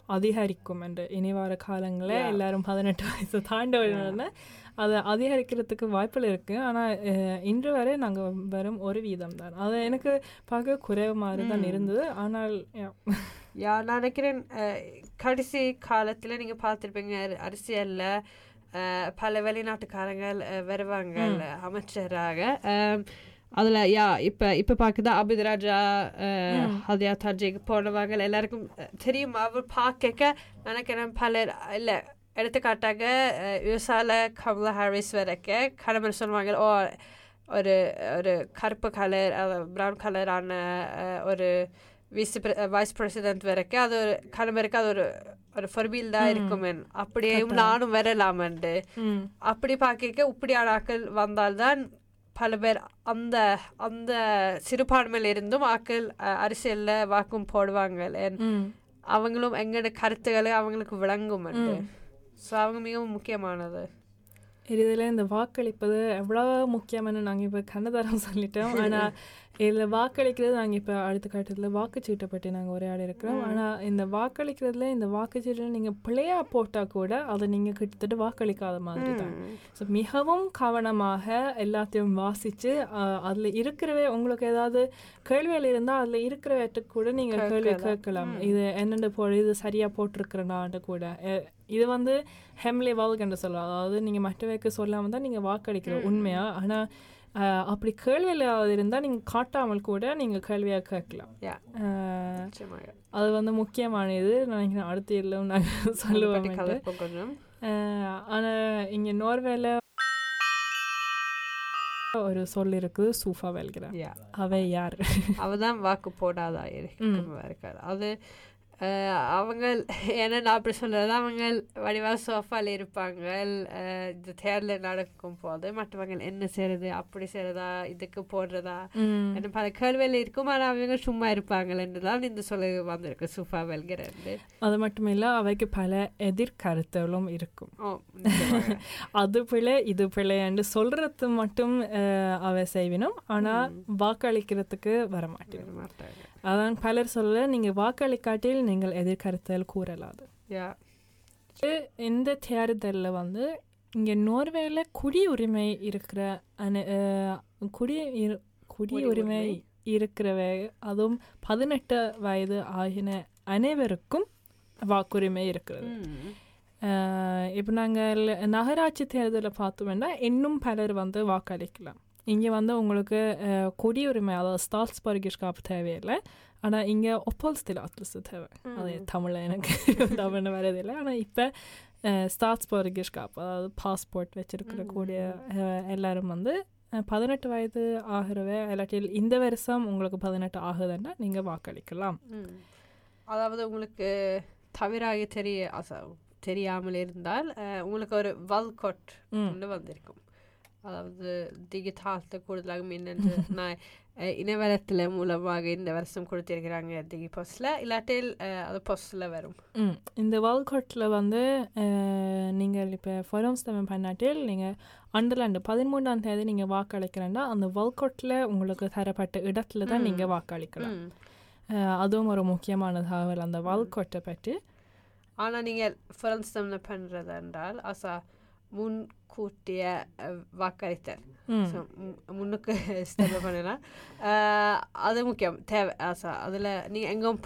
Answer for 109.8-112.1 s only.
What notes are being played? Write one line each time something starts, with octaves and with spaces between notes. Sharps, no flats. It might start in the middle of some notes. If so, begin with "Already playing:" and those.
E6 G6 A#6
D6 E6 A#6 D#7 F#7 G7
E7 F#7
D#6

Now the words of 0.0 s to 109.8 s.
அதிகரிக்கும் என்று. இனி வர காலங்களில் எல்லாரும் பதினெட்டு வயசு தாண்டவன அதை அதிகரிக்கிறதுக்கு வாய்ப்புகள் இருக்கு. ஆனா அஹ், இன்று வரை நாங்க வெறும் ஒரு வீதம் தான். அது எனக்கு பார்க்க குறைவு மாதிரி தான் இருந்தது. ஆனால். யா. நான் நினைக்கிறேன் கடைசி காலத்துல நீங்க பார்த்திருப்பீங்க அரி- அரசியல்ல பல வெளிநாட்டுக்காரங்கள் அஹ், வருவாங்க அமைச்சராக. அதுல யா இப்ப இப்ப பாக்குதா அபிதராஜா ஹதியா தர்ஜிக்கு போனவங்க எல்லாருக்கும் தெரியும். அவர் பார்க்க நினைக்கிறேன் பலர் இல்ல எடுத்துக்காட்டாக அஹ், யுஎஸ்ஆல கமலா ஹாரிஸ் வரைக்கும் கடமை சொல்லுவாங்க ஓ ஒரு ஒரு கருப்பு கலர் ப்ரௌன் கலரான ஒரு விஸ் பிரசிடென்ட் வரைக்கும் அது ஒரு கடமைக்கு அது ஒரு ஒரு ஃபர்பீல்டா இருக்குமே அப்படியும் நானும் வரலாமண்டு. அப்படி பார்க்க இப்படியான ஆக்கள் வந்தால்தான் பல பேர் அந்த அந்த சிறுபான்மையில இருந்தும் ஆக்கள் அரசியல்ல வாக்கும் போடுவாங்க அவங்களும் எங்களோட கருத்துக்களை அவங்களுக்கு விளங்கும் ஸோ அவங்க மிகவும் முக்கியமானது. இதில் இந்த வாக்களிப்பது எவ்வளோ முக்கியம்னு நாங்கள் இப்போ கண்ணதாரம் சொல்லிட்டோம். ஆனால் இதில் வாக்களிக்கிறது நாங்கள் இப்போ அடுத்த கட்டத்தில் வாக்குச்சீட்டை பற்றி நாங்கள் உரையாடி இருக்கிறோம். ஆனால் இந்த வாக்களிக்கிறதுல இந்த வாக்குச்சீட்டில் நீங்கள் பிள்ளையா போட்டால் கூட அதை நீங்கள் கிட்டத்தட்ட வாக்களிக்காத மாதிரி தான். ஸோ மிகவும் கவனமாக எல்லாத்தையும் வாசித்து அதில் இருக்கிறவே உங்களுக்கு ஏதாவது கேள்விகள் இருந்தால் அதில் இருக்கிறவற்றுக்கு கூட நீங்கள் கேள்வி கேட்கலாம். இது என்னென்ன போ இது சரியாக போட்டிருக்கிறனான்ட்டு கூட. இது வந்து ஹெம்லி வால்க் என்று சொல்லலாம் அதாவது நீங்கள் மற்றவைக்கு சொல்லாமல் தான் நீங்கள் வாக்களிக்கிற உண்மையா? ஆனால் அப்படி கேள்வி இல்லாத இருந்தால் நீங்கள் காட்டாமல் கூட நீங்கள் கேள்வியாக கேட்கலாம். அது வந்து முக்கியமானது. நினைக்கிறேன் அடுத்த இதில் நாங்கள் சொல்லுவோம் கொஞ்சம். ஆனால் இங்கே நோர்வேல